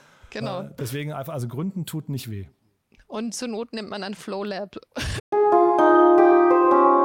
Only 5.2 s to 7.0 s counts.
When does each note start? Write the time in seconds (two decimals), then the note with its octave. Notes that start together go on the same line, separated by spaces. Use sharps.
5.32 G#4
5.52 F4
5.78 D#4
6.18 G4
6.50 C5
6.71 C#4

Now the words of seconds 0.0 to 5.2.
Genau. Äh, deswegen einfach, also Gründen tut nicht weh. Und zur Not nimmt man dann Flowlab,